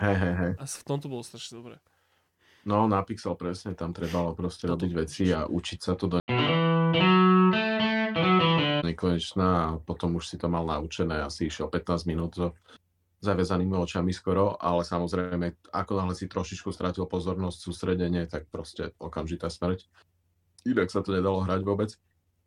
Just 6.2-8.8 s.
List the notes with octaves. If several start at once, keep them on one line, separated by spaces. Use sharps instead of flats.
B2
D3
E3
E3
F#3
A3
A3
E3
F#3
E3
D3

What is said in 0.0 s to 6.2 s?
Hej, hej, hej. A v tom to bolo strašne dobré. No, na Pixel presne, tam trebalo proste Toto robiť veci a učiť sa to do